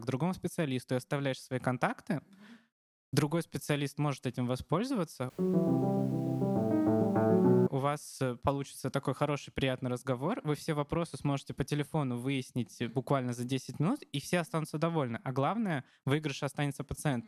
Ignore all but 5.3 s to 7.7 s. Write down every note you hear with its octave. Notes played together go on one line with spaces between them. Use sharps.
F#3
E3
C3
G3
C3
E3
C3
G3
A2
D#4
A2
G3
A2
F#3
B2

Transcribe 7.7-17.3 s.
у вас э, получится такой хороший, приятный разговор, вы все вопросы сможете по телефону выяснить буквально за 10 минут, и все останутся довольны. А главное, выигрыш останется пациент,